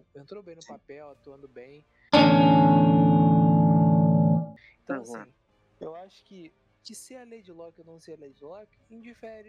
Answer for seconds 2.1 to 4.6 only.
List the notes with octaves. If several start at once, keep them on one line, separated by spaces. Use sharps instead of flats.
E2 A2 D3 C#4 D4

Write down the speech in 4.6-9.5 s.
Então, uhum. assim, eu acho que de ser a Lady Locke ou não ser a Lady Locke, indifere.